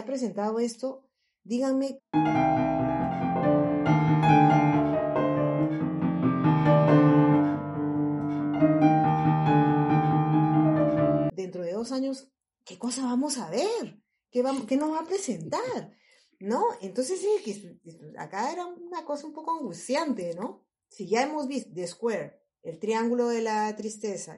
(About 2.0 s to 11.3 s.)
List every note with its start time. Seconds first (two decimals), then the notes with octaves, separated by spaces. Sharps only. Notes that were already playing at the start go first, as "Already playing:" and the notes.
2.14 D#3 G#5
2.25 F5
2.34 C2 G5
2.56 C2 G5
2.79 C3
2.88 G#5
3.00 F2 G5
3.11 F5
3.21 F2 G5
3.36 C5
3.42 D3 D5
3.64 D3
3.86 D#2 F5
4.07 D#2
4.23 G#5
4.28 D3 G5
4.50 D3 F5
4.73 D2
4.93 D2 D#5
5.16 D3 C5
5.36 D3 D5
5.59 D#3
5.80 F2
6.02 F2
6.23 C3
6.44 D#2
6.65 D#2 D5
6.87 D3 C5
7.10 D3
7.31 G2
7.53 G2
7.74 D3
7.95 D3
8.17 G2
8.39 G2
8.54 F5
8.60 D#3 D#5
8.82 D#3 G5
9.04 D#2
9.25 D#2
9.46 D3 G#5
9.68 D3
9.89 D#2 G5
10.11 D#2
10.33 D#3 G#5
10.43 G5
10.53 D#3 F5
10.64 D#5
10.75 D2 D5
10.97 D2 D5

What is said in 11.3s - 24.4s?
dentro de dos años, ¿qué cosa vamos a ver? ¿Qué, vamos, qué nos va a presentar? ¿No? Entonces, sí, acá era una cosa un poco angustiante, ¿no? Si ya hemos visto The Square, el triángulo de la tristeza,